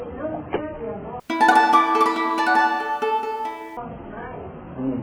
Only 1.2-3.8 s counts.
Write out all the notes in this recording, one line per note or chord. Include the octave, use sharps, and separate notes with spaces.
E4
A5
F#5
D5
A5
E4 D6
A4
D6
B5
E4
D5 A5
F#5
D5 A5
A4
A4
A4
E4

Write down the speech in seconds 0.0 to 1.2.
não cabe